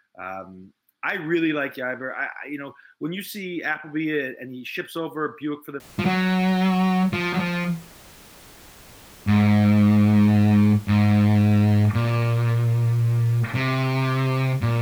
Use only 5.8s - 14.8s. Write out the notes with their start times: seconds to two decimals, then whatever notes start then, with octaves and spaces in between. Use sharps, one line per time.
5.99 F3
6.06 F#3
7.13 F3
7.34 F#3
7.39 F3
9.27 G#2
10.88 G#2
11.94 A#2
13.55 C3
14.62 A#2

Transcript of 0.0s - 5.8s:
Um, I really like Yibir. I, I, you know, when you see Appleby and he ships over Buick for the